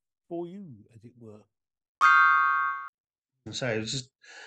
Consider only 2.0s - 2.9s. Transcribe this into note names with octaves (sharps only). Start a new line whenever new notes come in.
C#6 D#6 F6 G6 C7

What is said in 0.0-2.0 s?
for you, as it were.